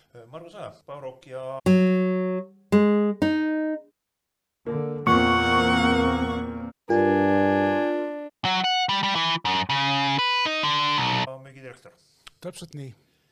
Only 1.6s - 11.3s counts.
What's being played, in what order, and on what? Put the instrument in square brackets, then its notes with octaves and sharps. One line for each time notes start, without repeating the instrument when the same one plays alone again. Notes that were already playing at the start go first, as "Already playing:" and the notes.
[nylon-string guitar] F#3
G#3
D#4
[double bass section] D3 [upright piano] A#3
[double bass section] E2 A#3 C4 [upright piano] A#2 [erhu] F#5 [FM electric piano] C#6
[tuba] G2 [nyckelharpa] D4 [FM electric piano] F4 A#4 [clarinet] G#5
[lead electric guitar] F#3
F#5
G3
G3
E3
F#2
C#3
B4
D#4
D3
B1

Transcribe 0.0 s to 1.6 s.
Äh, Margo Sõja, Baurok ja